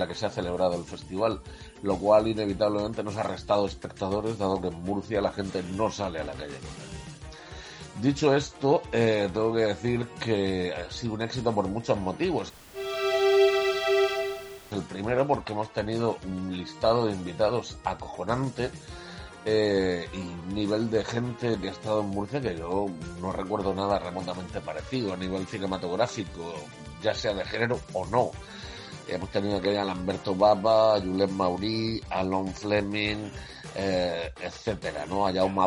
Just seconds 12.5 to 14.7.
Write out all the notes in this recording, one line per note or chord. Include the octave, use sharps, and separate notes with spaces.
G4 E5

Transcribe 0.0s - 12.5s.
la que se ha celebrado el festival, lo cual inevitablemente nos ha restado espectadores dado que en Murcia la gente no sale a la calle. Dicho esto, eh, tengo que decir que ha sido un éxito por muchos motivos.